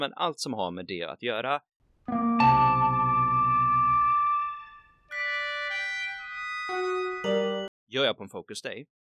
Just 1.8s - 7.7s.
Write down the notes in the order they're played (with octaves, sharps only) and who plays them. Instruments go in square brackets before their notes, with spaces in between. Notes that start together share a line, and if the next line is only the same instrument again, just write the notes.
[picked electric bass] A#3 B3 [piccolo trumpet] D6
[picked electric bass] B1 C3 [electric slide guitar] A5
[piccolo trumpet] D5 [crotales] F#6 B6
[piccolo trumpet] G5
D#6
[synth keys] F#4
[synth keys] G3 [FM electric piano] A#4 D5 [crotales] F#7